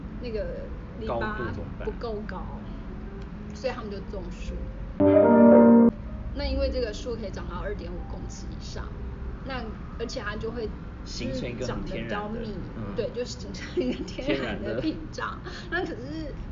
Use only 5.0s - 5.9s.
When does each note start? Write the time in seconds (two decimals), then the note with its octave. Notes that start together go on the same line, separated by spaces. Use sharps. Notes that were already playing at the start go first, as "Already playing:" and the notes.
Already playing: G2
5.13 D#5
5.23 A#3
5.33 D5
5.52 A#3 C5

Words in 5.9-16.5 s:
那因为这个树可以长到二点五公尺以上，那而且它就会形成一个长得比较密，对，就形成一个天然的屏障。那可是